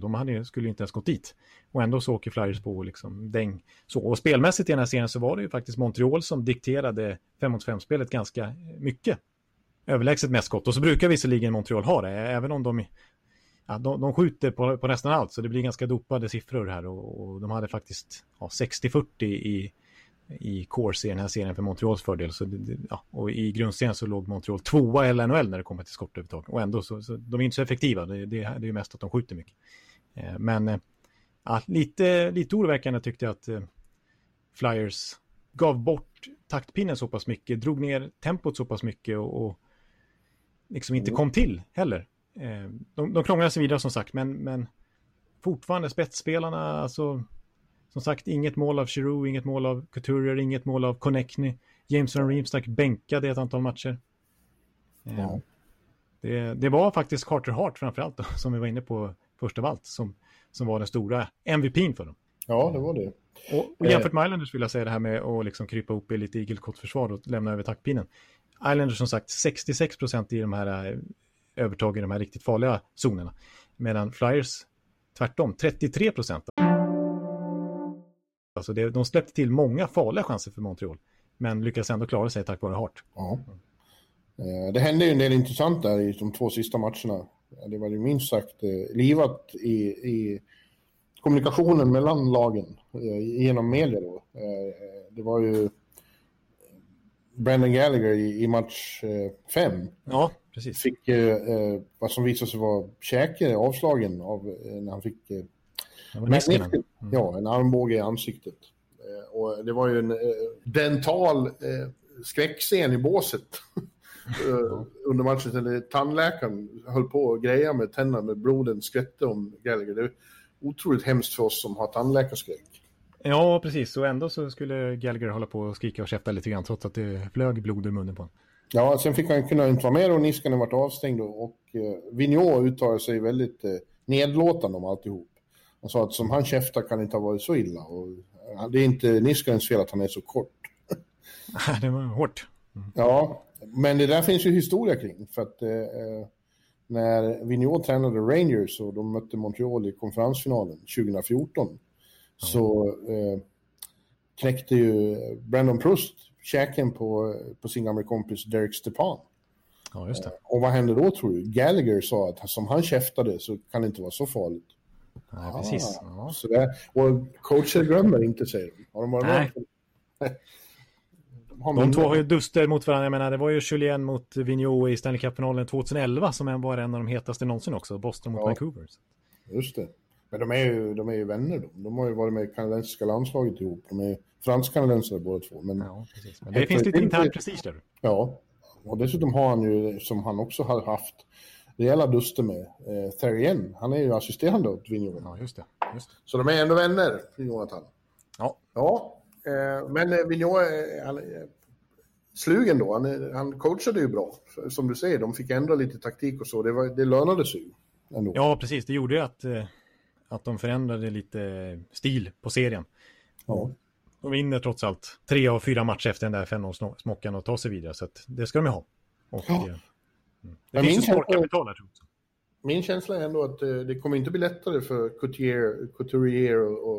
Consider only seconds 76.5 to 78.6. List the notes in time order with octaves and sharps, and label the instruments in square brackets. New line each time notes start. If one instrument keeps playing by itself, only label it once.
[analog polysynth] F3 F#3 D4